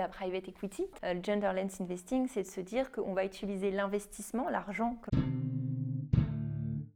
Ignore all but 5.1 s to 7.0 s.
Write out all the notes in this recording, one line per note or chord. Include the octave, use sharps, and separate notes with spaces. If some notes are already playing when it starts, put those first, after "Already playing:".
B2 D3 D#3 C4
D2 A2 D3 A3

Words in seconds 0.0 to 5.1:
la private equity. Euh, le gender lens investing, c'est de se dire qu'on va utiliser l'investissement, l'argent que